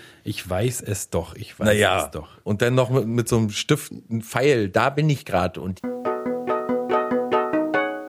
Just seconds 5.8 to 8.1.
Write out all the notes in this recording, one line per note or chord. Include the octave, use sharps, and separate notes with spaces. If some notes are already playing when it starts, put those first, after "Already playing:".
B3
F#4 A4 D#5
B3
F#4 A4 D#5
B3
F#4 A4 D#5
B3
F#4 A4 D#5
D#4
G#4 C#5 F#5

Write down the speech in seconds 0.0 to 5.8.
Ich weiß es doch, ich weiß Naja, es doch. und dann noch mit, mit so einem Stift, ein Pfeil, da bin ich gerade und